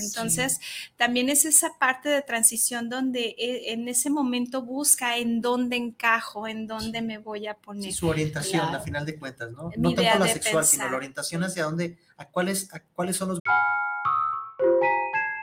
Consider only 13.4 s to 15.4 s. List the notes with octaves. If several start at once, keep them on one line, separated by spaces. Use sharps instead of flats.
F#5 G#5 B5 F6 C#7
C#6 D#6 E6
C#6
F4 G4 C5
G#5 A#5 B6 D#7
A5 G#6 C7 E7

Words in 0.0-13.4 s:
Entonces, también es esa parte de transición donde eh, en ese momento busca en dónde encajo, en dónde me voy a poner. su orientación, a final de cuentas, ¿no? no tanto la sexual, sino la orientación hacia dónde, a cuáles, a cuáles son los